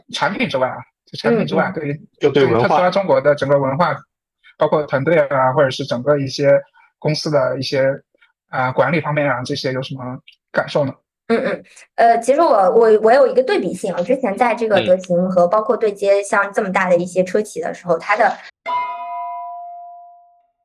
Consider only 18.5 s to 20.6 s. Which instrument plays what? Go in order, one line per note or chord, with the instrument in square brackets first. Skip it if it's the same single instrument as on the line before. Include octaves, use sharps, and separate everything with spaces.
[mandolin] F5 B5 D#6